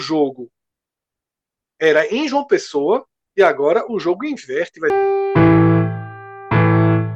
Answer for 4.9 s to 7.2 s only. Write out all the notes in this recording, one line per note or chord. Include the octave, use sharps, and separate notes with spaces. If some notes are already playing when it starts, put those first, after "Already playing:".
Already playing: G4
A2 E3
A2 E3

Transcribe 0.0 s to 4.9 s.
jogo era em João Pessoa e agora o jogo inverte, vai